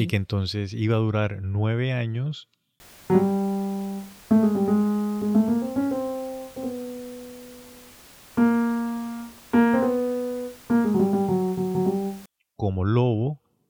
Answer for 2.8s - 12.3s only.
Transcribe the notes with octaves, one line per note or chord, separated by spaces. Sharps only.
F#3
G3
A3
G#3
G3
G#3
G#3
A3
A#3
C4
C#4
C4
C4
B3
A#3
A#3
C4
B3
A#3
G#3
F#3
G3
G3
F#3
F#3
F#3
G3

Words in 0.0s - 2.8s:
Y que entonces iba a durar nueve años